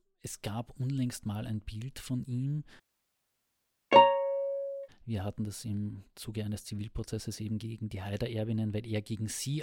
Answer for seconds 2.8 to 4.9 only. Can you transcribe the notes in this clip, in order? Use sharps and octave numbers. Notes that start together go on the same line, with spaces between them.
C#5 A#5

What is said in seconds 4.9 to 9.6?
Wir hatten das im Zuge eines Zivilprozesses eben gegen die Haider-Erbinnen, weil er gegen sie